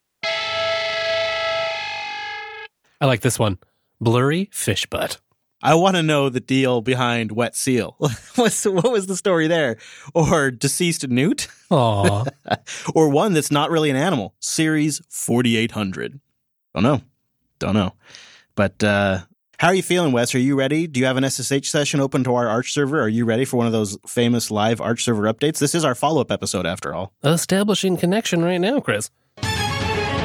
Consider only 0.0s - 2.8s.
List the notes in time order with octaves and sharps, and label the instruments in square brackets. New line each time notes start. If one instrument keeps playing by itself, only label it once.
[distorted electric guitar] G#4 A4 [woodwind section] E5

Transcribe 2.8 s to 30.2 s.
I like this one. Blurry fish butt. I want to know the deal behind Wet Seal. What's, what was the story there? Or Deceased Newt? Aw. or one that's not really an animal, Series 4800. Don't know. Don't know. But uh, how are you feeling, Wes? Are you ready? Do you have an SSH session open to our Arch server? Are you ready for one of those famous live Arch server updates? This is our follow up episode, after all. Establishing connection right now, Chris.